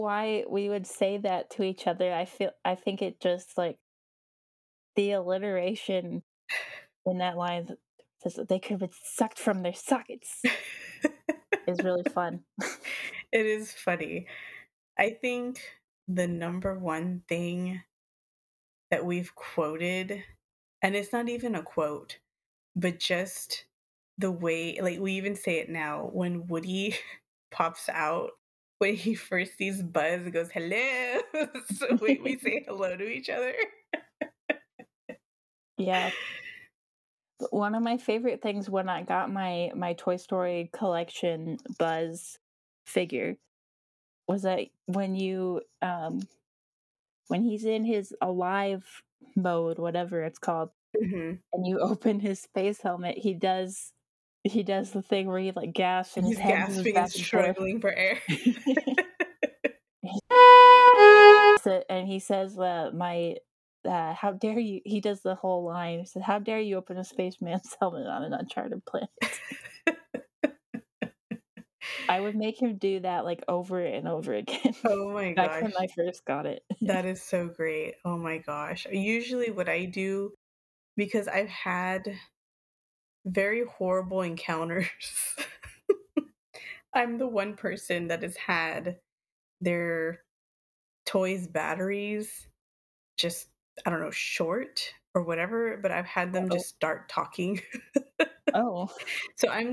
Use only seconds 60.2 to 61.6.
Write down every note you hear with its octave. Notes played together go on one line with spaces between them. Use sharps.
B4
G#4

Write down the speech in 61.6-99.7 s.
said, and he says, uh, "My, uh, how dare you?" He does the whole line. He said, "How dare you open a spaceman's helmet on an uncharted planet?" I would make him do that like over and over again. oh my Back when. I first got it. That is so great. Oh my gosh. Usually, what I do, because I've had very horrible encounters, I'm the one person that has had their toys' batteries just, I don't know, short or whatever, but I've had them Uh-oh. just start talking. Oh, So I'm